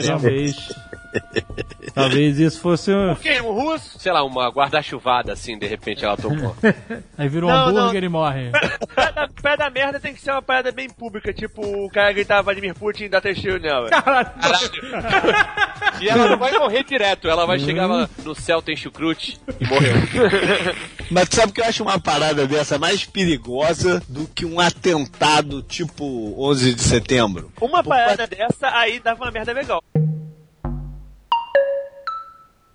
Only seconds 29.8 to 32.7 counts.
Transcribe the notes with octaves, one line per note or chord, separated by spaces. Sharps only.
D#3
G1
A#5
C#5
E6